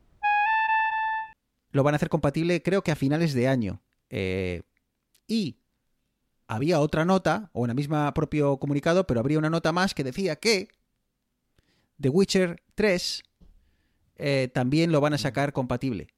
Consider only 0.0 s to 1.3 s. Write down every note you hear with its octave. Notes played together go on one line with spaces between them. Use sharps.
G#5
A5
A5
A5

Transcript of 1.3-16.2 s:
lo van a hacer compatible creo que a finales de año. Eh, y había otra nota, o en el mismo propio comunicado, pero habría una nota más que decía que The Witcher 3 eh, también lo van a sacar compatible.